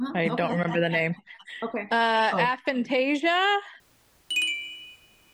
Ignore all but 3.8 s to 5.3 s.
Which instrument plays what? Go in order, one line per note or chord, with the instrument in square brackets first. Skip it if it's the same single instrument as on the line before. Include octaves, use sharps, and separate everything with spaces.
[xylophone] F#7
D#7
F#7
D7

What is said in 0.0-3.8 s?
i okay. don't remember the name okay uh oh. aphantasia